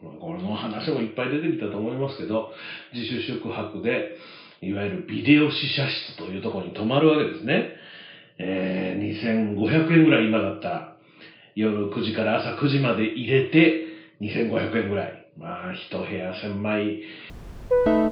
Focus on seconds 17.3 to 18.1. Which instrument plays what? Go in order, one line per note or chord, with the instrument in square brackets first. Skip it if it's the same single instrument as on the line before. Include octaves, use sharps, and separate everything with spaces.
[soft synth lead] B4
[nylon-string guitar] A3 D#4 E5